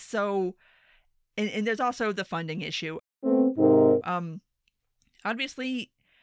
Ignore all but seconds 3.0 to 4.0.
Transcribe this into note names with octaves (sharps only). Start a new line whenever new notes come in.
A3 B3 C4
G#2 C3 C4 D#4 A#4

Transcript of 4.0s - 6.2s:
Um, obviously,